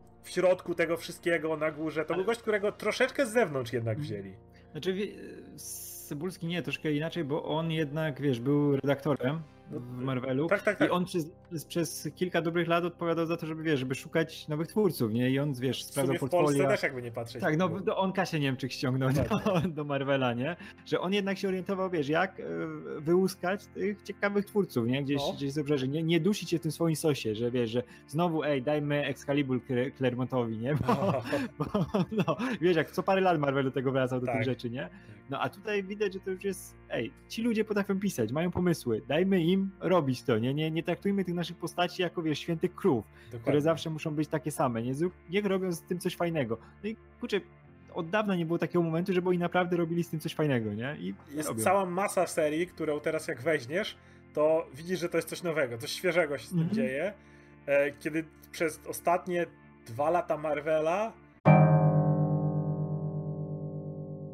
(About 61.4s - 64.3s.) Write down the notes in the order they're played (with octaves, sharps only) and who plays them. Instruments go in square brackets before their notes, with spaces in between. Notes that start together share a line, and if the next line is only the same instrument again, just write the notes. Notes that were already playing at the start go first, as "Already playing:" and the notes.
[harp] G1 D#3 D4 G5 D7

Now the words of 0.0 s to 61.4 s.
w środku tego wszystkiego na górze. To ale... był gość, którego troszeczkę z zewnątrz jednak wzięli. Znaczy, Cybulski nie, troszkę inaczej, bo on jednak, wiesz, był redaktorem w Marvelu. Tak, tak, tak. I on przez, przez, kilka dobrych lat odpowiadał za to, żeby wiesz, żeby szukać nowych twórców, nie? I on, wiesz, sprawdzał w portfolio. W Polsce też jakby nie patrzeć. Tak, no on Kasię Niemczyk ściągnął do, do, Marvela, nie? Że on jednak się orientował, wiesz, jak e, wyłuskać tych ciekawych twórców, nie? Gdzieś, no. gdzieś z obrzeży, nie? Nie dusić się w tym swoim sosie, że wiesz, że znowu, ej, dajmy Excalibur Clermontowi, nie? Bo, no. bo no, wiesz, jak co parę lat Marvel do tego wracał, do tak. tych rzeczy, nie? No a tutaj widać, że to już jest, ej, ci ludzie potrafią pisać, mają pomysły, dajmy im robić to, nie? Nie, nie traktujmy tych naszych postaci jako, wiesz, świętych krów, Dokładnie. które zawsze muszą być takie same, nie? Niech robią z tym coś fajnego. No i kurczę, od dawna nie było takiego momentu, żeby oni naprawdę robili z tym coś fajnego, nie? I jest robią. cała masa serii, którą teraz jak weźmiesz, to widzisz, że to jest coś nowego, coś świeżego się z tym mm -hmm. dzieje. E, kiedy przez ostatnie dwa lata Marvela